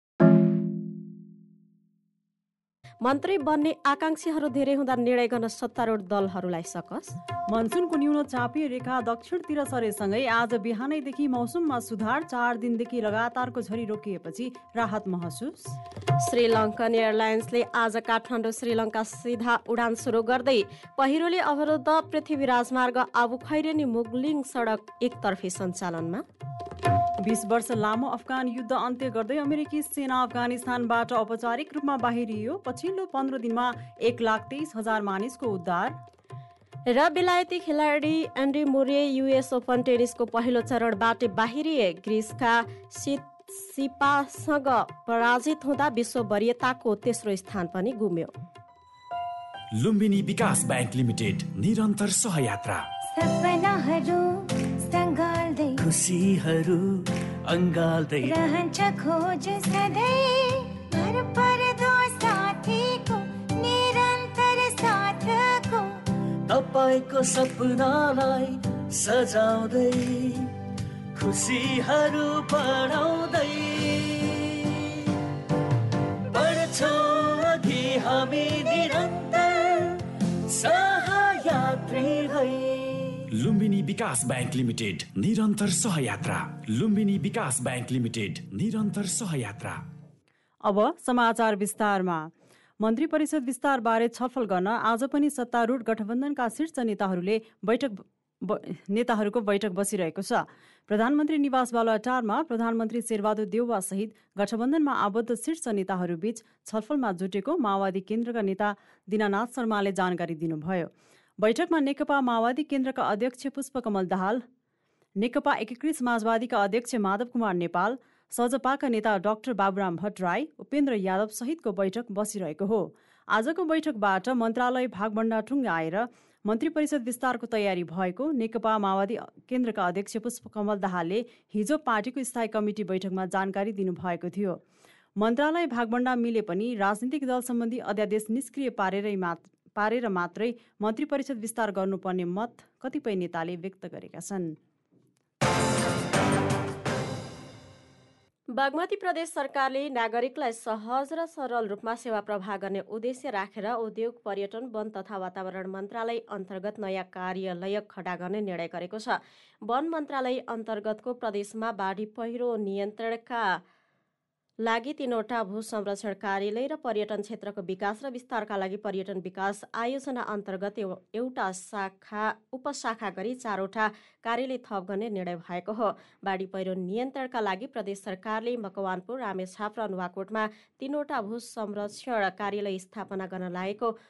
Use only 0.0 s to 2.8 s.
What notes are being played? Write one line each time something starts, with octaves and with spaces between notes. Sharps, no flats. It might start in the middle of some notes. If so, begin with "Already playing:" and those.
E3 F3 G#3 C4 F4